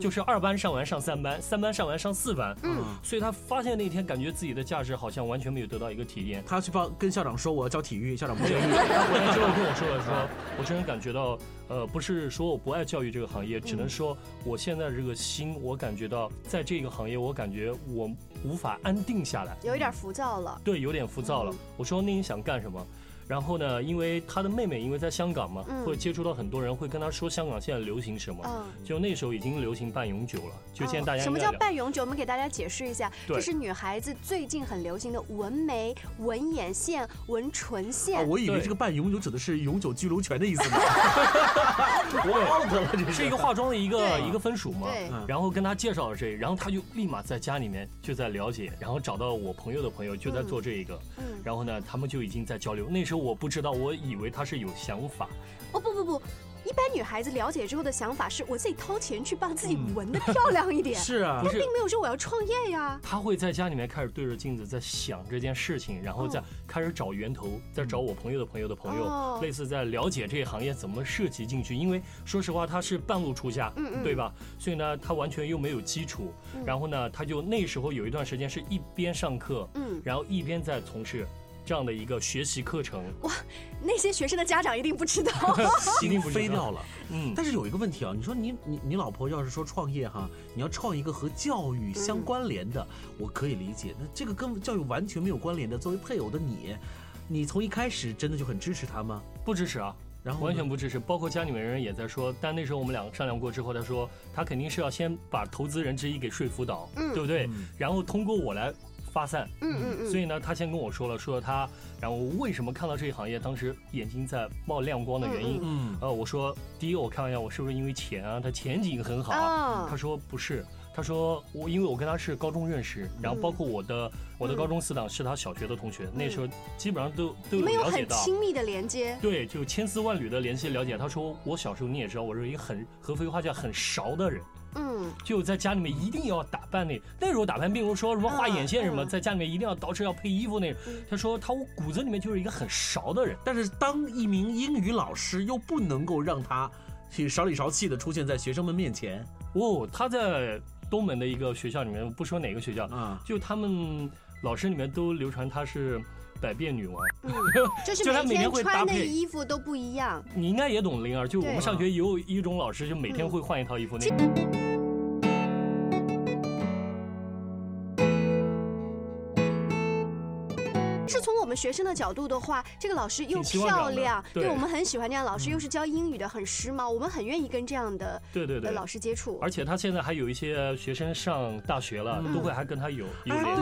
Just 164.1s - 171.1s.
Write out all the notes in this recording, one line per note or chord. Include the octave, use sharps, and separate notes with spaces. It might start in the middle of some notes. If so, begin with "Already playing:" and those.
Already playing: D2 D3 F#3 A3
D4
E4
A4
D2 D3 F#3 A3 A4
F#4
A4
B4
D5
F#2 F#3 A3
E2 E3 A3 B4
E2 E3 A3 B4
A4
D5
B4
A4
A2 E3 A3 F#4